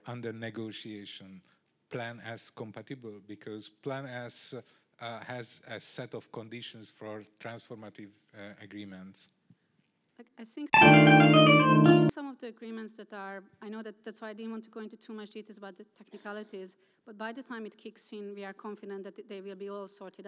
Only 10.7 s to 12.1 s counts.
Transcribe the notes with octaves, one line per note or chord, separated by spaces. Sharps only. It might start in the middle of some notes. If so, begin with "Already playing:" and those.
A5
D#3 A3 D4 F4 G5
F5
G5
F5
D#5
D5
C5
F4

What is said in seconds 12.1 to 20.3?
some of the agreements that are, I know that that's why I didn't want to go into too much details about the technicalities, but by the time it kicks in, we are confident that they will be all sorted